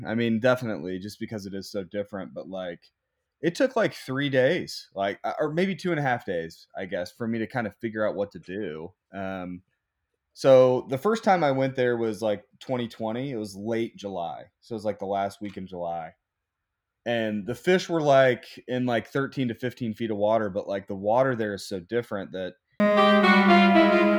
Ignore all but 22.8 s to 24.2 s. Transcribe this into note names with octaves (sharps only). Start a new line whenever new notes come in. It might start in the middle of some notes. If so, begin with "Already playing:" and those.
Already playing: G#3
G4
G3 F#4
F4
G#3 E4
F4